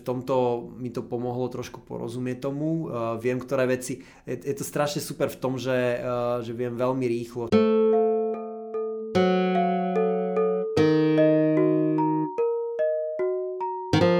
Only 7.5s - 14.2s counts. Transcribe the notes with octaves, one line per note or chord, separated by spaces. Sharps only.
A3 C5
F5
A4
A4
F#3 C5
F5
A4
A4
D#3 A#4
D#5
F#4
A#5
A#4
D#5
F#4
A#5
D#3
F3 A#4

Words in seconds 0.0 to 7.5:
v tomto mi to pomohlo trošku porozumieť tomu. Uh, viem, ktoré veci... Je, je to strašne super v tom, že, uh, že viem veľmi rýchlo,